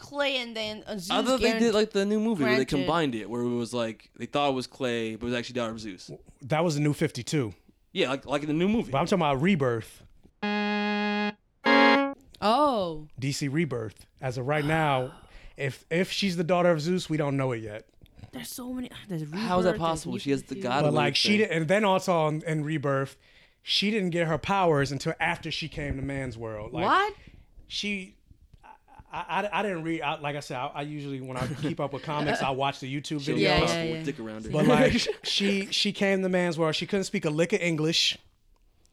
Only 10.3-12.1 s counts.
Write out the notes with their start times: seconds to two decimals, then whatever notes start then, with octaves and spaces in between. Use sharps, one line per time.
10.43 G#3
11.66 A#3 C#4 G#4 C5